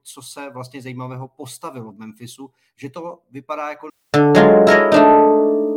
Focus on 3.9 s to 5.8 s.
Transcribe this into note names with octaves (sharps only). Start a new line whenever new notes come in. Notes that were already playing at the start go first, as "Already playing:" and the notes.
D3
F#3 G#3 F4
E4 A#4 C#5 D#5
A3 D4 D#4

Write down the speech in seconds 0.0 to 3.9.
co se vlastně zajímavého postavilo v Memphisu, že to vypadá jako